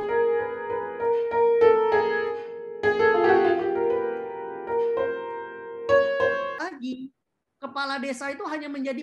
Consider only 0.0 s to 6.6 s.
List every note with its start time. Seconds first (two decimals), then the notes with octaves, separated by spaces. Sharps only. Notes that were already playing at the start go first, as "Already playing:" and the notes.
Already playing: G#4
0.08 A#4
0.39 B4
0.70 B4
1.00 A#4
1.31 A#4
1.61 A4
1.92 G#4
2.83 G#4
2.99 A4
3.14 F4
3.24 G4
3.29 F#4
3.45 F4
3.59 G4
3.75 A#4
3.90 B4
4.67 A#4
4.97 C5
5.89 C#5
6.20 C5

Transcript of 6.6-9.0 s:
lagi. Kepala desa itu hanya menjadi